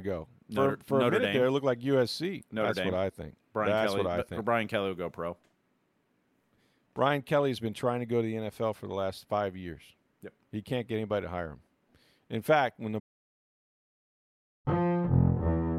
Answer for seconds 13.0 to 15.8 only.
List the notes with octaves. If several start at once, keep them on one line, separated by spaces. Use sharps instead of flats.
F3
F1
E2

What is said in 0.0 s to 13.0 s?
to go? For, Notre- for a Notre minute Dame. there, it looked like USC. Notre That's Dame. what I think. Brian That's Kelly, what I think. Brian Kelly will go pro. Brian Kelly's been trying to go to the NFL for the last five years. Yep. He can't get anybody to hire him. In fact, when the